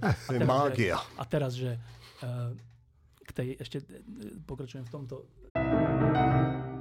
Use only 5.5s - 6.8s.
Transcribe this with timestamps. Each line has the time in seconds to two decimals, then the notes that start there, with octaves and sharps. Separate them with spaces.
5.55 C2 E5
5.70 C3 D#3 A3
5.85 C2
6.00 C3 D#3 A3
6.15 C2 F#5
6.30 C3 D#3